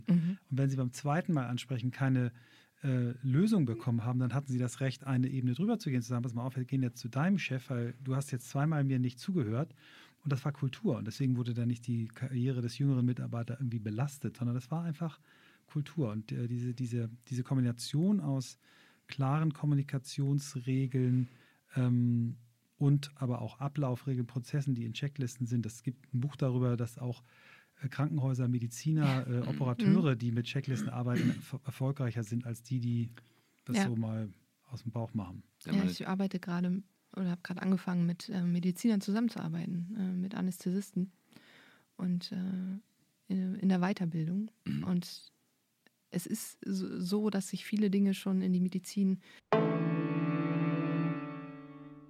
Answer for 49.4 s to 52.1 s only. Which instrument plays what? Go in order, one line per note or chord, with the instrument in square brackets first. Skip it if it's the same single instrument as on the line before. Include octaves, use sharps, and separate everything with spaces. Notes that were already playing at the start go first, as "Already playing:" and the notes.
[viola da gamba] D3 C#4 [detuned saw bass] E3 [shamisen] A3